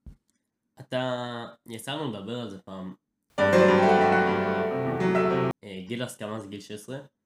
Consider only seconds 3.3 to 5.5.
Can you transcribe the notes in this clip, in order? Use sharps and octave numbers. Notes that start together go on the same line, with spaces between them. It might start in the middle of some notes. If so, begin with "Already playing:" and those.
G2 D5
F#3 C5
D5
G2
A3 G5
F#5
G2 E5
F#3 F#4 F#5
G2
A3
A3
C3
E2
F#3
A3 E5 E6
C3